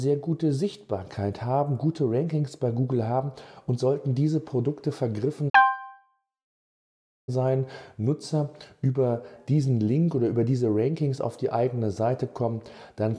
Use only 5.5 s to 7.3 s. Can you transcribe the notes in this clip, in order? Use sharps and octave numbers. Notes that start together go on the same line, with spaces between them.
G5 C6 G6